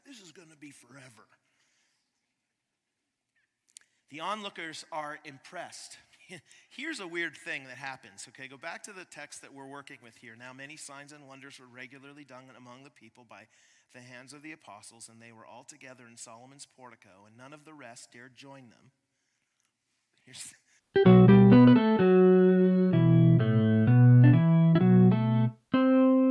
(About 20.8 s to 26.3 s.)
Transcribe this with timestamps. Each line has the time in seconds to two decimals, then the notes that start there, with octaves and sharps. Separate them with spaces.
20.96 G4
21.05 B2 F#3 F#4
21.28 G3 G4
21.52 B3 B4
21.67 B4
21.76 A3 A4
21.99 F#3 F#4
22.92 B2 E3 E4
23.39 A2 A3
23.87 B2 B3
24.24 D4
24.33 E3 E4
24.75 E4
24.80 B2 F#3 F#4
25.11 A3 A4
25.74 C4 C5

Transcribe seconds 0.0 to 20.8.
This is going to be forever. The onlookers are impressed. Here's a weird thing that happens. Okay, go back to the text that we're working with here. Now, many signs and wonders were regularly done among the people by the hands of the apostles, and they were all together in Solomon's portico, and none of the rest dared join them. Here's,